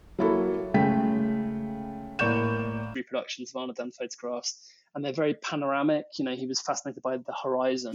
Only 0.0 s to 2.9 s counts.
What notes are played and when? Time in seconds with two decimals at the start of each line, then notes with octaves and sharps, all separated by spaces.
0.19 F#3 A#3 E4 F#4 A4
0.74 C#3 G#3 A3 G5 B6
2.19 A2 A#3 D5 C#6 G6 E7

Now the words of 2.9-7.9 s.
reproductions of Arnaudin photographs. And they're very panoramic. You know, he was fascinated by the horizon.